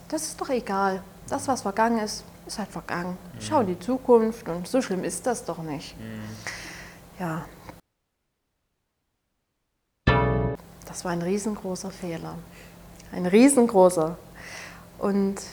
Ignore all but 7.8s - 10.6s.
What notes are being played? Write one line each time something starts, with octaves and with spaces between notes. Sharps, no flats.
B1 C#3 E3 G3 A4